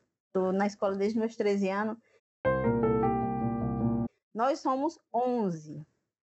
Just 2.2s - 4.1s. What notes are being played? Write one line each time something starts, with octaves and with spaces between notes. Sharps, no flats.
C2 C5
A#2 A#4
C2 A4
A#2 G4
C2
A#2
C2
A#2